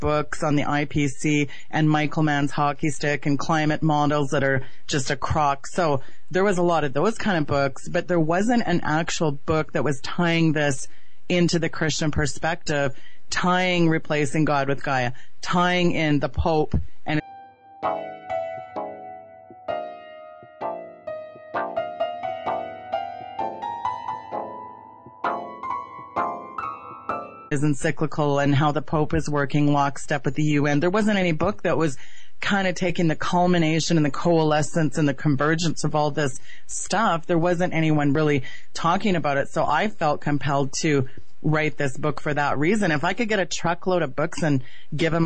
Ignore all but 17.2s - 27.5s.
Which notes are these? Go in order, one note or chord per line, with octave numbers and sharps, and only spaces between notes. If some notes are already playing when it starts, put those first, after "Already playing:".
Already playing: G5
D#3 G#3 C#4 E4 E5 F#5
E5 F#5
D#3 G#3 C#4 E4
F3 A#3 D4 G4 D#5 F5
F3 A#3 D4 G4 E5
D#5
F3 A#3 D4 G4 E5
D#5 F5
D#5 F5
E5 F#5
F3 A#3 D4 G4 E5 F#5
F5 G5
A2 F3 G#3 C4 F4 G5 A5
G#5 A#5
A5 B5
A5 B5
A2 F3 G#3 C4 F4
A2 F3 G#3 C4 F4 B5 C#6
C6
B5 C#6
A2 F3 G#3 C4 F4 C6 D6
E6
C#6 D#6
A#2 F3 G#3 C#4 D6 E6